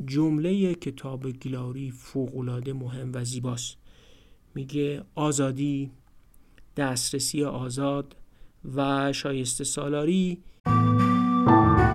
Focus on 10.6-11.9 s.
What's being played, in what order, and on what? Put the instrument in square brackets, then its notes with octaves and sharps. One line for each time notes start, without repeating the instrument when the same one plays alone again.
[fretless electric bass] A2 E3 [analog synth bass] B3 [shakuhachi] D6
[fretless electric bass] F#3 [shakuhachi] D6
[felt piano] A2 A5 [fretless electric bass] C3
[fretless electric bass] F2 A#2 D3 [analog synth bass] D#3
[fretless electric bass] C#2 G2 A#2 [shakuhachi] F#4